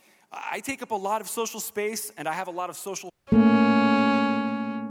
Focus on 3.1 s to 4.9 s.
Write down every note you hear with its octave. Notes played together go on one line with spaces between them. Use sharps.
A3 A#3 C#4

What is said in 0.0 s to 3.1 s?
I take up a lot of social space and I have a lot of social